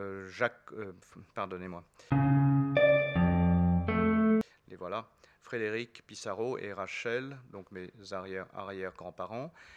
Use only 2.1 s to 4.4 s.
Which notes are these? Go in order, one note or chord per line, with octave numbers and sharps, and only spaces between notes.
C#3
D5
F2
A3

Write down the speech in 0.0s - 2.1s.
Jacques, pardonnez-moi,